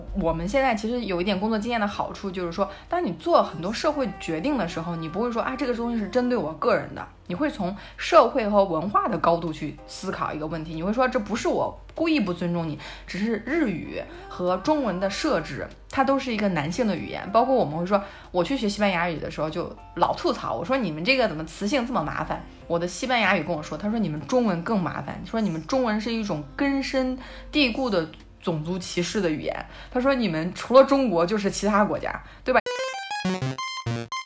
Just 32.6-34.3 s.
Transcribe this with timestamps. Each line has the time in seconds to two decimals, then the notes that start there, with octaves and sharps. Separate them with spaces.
32.66 B4
32.79 C5
32.94 G5
33.11 G#5
33.25 F#3
33.42 C3
33.58 C6
33.86 A#2
34.12 C6